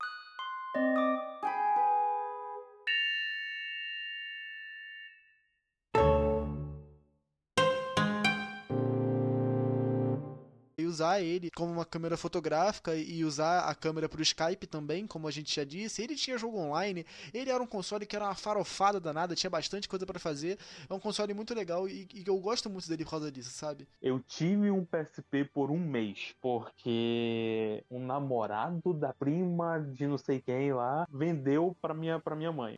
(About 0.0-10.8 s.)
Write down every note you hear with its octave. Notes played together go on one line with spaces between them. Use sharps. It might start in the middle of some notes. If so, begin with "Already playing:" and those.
D#6 F#6
C6
C4 D5 D#5
D6 D#6
G#4 G5 B5
B4
A6 A#6 C#7 E7 F7
D2 A4 C#5
C5
G#3
G5
A#2 D3 C4 G4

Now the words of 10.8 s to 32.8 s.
e usar ele como uma câmera fotográfica e usar a câmera para o Skype também, como a gente já disse. Ele tinha jogo online, ele era um console que era uma farofada danada, tinha bastante coisa para fazer. É um console muito legal e, e, eu gosto muito dele por causa disso, sabe? Eu tive um PSP por um mês, porque um namorado da prima de não sei quem lá vendeu pra minha, pra minha mãe.